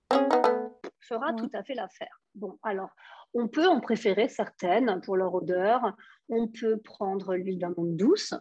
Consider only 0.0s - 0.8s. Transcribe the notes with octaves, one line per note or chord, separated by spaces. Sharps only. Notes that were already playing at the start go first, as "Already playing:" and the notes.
C4 C#4 G#4
B3 D#4
A3 B3